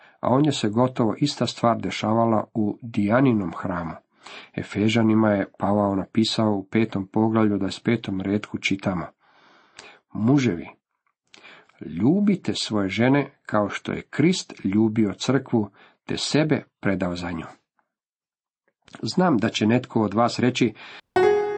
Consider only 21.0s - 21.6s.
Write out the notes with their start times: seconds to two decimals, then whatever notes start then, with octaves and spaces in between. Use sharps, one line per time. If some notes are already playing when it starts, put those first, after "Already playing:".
21.16 F#4
21.23 G#4